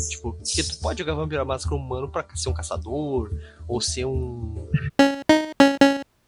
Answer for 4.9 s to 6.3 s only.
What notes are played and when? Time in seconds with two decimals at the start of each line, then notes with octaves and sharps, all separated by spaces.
4.99 C#4
5.29 D#4
5.60 C#4
5.80 C#4